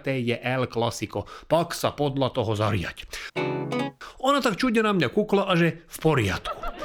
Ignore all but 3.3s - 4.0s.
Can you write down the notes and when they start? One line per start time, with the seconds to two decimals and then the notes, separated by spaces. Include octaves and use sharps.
3.36 C#2 C#3 E3 D4 F#4
3.72 B3
3.79 C#4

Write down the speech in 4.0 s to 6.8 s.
Ona tak čudne na mňa kukla a že v poriadku.